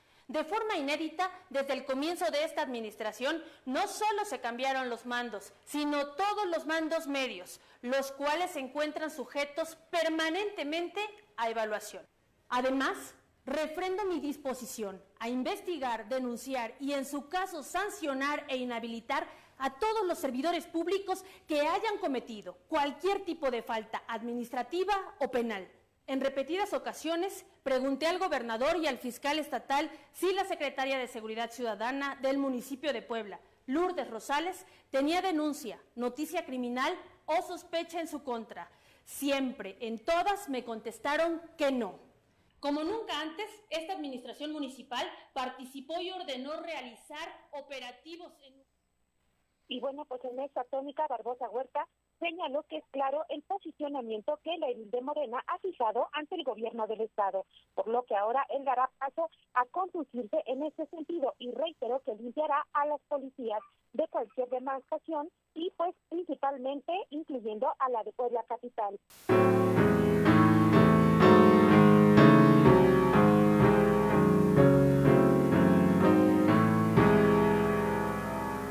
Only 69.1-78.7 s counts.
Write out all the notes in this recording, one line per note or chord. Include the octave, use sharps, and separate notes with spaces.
A2 F#3 A3 C4
E2 C3 E3 G#3
A2 E3 A3 D#4
E2 C3 E3 A3
G#2 F#3 A3 D#4
G#2 D#3 G#3
C#3 E3 A3 D#4
C2 C3 F#3
G#2 D#3 G#3
C2 C3 E3 G#3 C4
F#2 D#3 G#3
C#2 C#3 F#3 C#4
C#3 F#3 A3 C4 E4
F#2 C#3 E3 A3 C4
G#2 F#3 C4 D#4
A2 E3 A3
C2 C3 E3 G#3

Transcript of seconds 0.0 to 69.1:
De forma inédita, desde el comienzo de esta administración, no solo se cambiaron los mandos, sino todos los mandos medios, los cuales se encuentran sujetos permanentemente a evaluación. Además, refrendo mi disposición a investigar, denunciar y, en su caso, sancionar e inhabilitar a todos los servidores públicos que hayan cometido cualquier tipo de falta administrativa o penal en repetidas ocasiones pregunté al gobernador y al fiscal estatal si la secretaria de Seguridad Ciudadana del municipio de Puebla, Lourdes Rosales, tenía denuncia, noticia criminal o sospecha en su contra. Siempre, en todas, me contestaron que no. Como nunca antes, esta administración municipal participó y ordenó realizar operativos en... Y bueno, pues en esta tónica, Barbosa Huerta señaló que es claro el posicionamiento que la de Morena ha fijado ante el gobierno del Estado, por lo que ahora él dará paso a conducirse en ese sentido y reiteró que limpiará a las policías de cualquier demarcación y pues principalmente incluyendo a la de Puebla Capital.